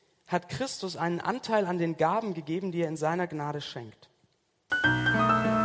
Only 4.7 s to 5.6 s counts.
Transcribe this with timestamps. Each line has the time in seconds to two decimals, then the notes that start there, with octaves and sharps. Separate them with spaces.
4.72 F#6
4.84 B1 G6
5.06 G6
5.14 A3
5.19 D#6
5.29 E6
5.44 A3